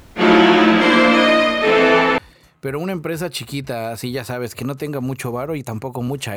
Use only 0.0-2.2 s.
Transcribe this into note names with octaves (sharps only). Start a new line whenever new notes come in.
F3 F#3 A3 D#4 E4
A#3 D4 E4 C5
D#5
E3 C4 A4